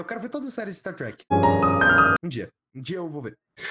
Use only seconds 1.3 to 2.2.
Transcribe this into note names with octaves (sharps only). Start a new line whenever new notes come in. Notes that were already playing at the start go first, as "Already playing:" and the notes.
Already playing: G2 F3 G#3 C#4 G#5
A#5
D#6
G6
F6
D#6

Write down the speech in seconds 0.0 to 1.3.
Eu quero ver todas as séries de Star Trek.